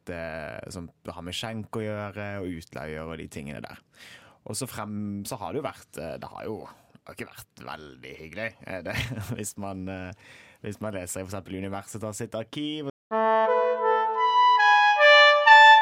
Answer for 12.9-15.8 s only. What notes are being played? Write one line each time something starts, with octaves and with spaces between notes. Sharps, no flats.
A3
B4
A4
B5
G#5
D5
A5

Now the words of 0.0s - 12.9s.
det som har med skjenk å gjøre, og utleier og de tingene der. Og så frem så har det jo vært eh, Det har jo har ikke vært veldig hyggelig. er det. Hvis man, eh, hvis man leser f.eks. Universitas sitt arkiv